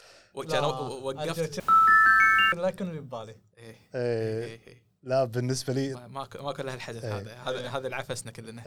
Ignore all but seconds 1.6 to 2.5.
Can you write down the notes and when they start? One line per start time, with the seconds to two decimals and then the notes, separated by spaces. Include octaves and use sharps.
1.68 E6
1.87 A6
2.06 G6
2.20 C#7
2.39 F7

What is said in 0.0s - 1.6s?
وكان وقفت.